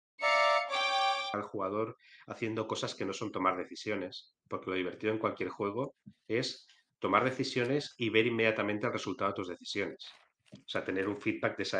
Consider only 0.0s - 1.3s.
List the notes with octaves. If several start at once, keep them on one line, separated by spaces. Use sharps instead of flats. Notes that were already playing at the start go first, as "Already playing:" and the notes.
D5 E5 F5 A#5 C#7
C#5 G5 D6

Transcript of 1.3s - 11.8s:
el jugador haciendo cosas que no son tomar decisiones. Porque lo divertido en cualquier juego es tomar decisiones y ver inmediatamente el resultado de tus decisiones. O sea, tener un feedback de esa